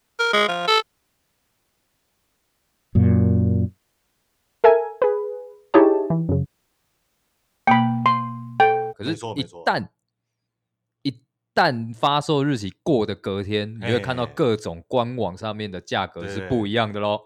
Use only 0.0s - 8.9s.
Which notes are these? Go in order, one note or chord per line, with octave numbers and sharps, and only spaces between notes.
A#4
G#3
F3
A4
F#2 A#2
A4 A#4 E5 G#5
G#4 B4
D#4 E4 G4 G#4 C#5 A5
E3
F#2 C#3
B2 A#3 G5 B5
C6
A4 G5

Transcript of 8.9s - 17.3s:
可是，一旦一旦发售日期过的隔天，你会看到各种官网上面的价格是不一样的喽。